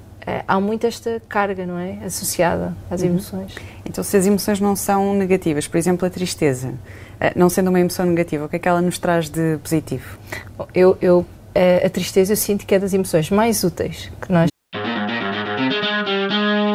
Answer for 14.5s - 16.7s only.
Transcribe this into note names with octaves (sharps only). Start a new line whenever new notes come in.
G#2
A#2
G#2
A#2
G2
G#2
G#2
C3
G#3
G#3
G3
G#3